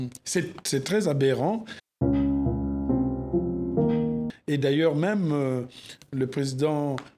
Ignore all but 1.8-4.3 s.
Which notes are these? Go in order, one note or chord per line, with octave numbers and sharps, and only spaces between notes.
C#2 C#4
C#2
C3 C4
F3
D#3 A#3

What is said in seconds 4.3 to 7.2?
Et d'ailleurs, même le président,